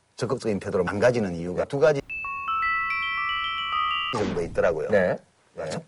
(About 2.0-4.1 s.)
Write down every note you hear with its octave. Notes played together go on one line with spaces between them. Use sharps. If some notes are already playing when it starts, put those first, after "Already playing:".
E7
C#6
E6
B6
D7
G7
D6
F#7
G7
F#7
D#6
F7